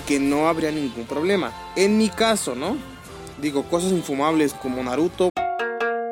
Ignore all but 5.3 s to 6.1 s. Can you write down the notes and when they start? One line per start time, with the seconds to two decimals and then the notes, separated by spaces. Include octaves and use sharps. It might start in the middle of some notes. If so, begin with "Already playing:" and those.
5.37 F#4 F5
5.59 A#3
5.80 A#3